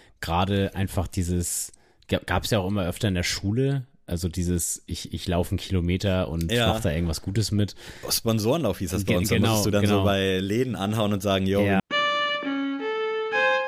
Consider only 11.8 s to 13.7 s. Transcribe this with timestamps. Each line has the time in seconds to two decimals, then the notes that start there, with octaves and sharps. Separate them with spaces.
11.91 D5
12.44 C#4
12.81 A4
13.33 C5 G#5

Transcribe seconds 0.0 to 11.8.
gerade einfach dieses, gab es ja auch immer öfter in der Schule, also dieses, ich, ich laufe einen Kilometer und Ja. mache da irgendwas Gutes mit. Sponsorenlauf hieß das bei Ge- uns. Da genau, musstest du dann genau. so bei Läden anhauen und sagen, yo, wir Ja.